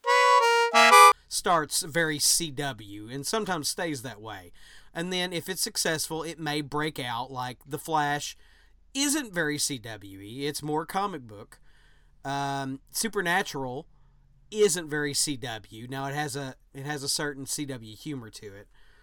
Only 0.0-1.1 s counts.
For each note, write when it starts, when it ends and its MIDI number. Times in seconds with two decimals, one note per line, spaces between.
0.07 0.40 71
0.07 0.40 73
0.41 0.66 70
0.74 0.90 58
0.74 0.90 76
0.74 0.90 80
0.91 1.09 68
0.91 1.09 71
0.91 1.09 86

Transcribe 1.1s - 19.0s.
starts very CW and sometimes stays that way. And then if it's successful, it may break out like The Flash isn't very CW. It's more comic book. Um, Supernatural isn't very CW. Now it has a it has a certain CW humor to it,